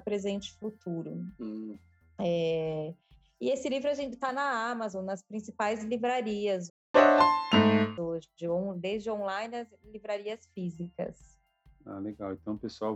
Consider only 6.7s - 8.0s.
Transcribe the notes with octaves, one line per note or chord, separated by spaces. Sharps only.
D4 C5 C#5 D#5 E5 F#5
A5 C6
G#2 A3 F7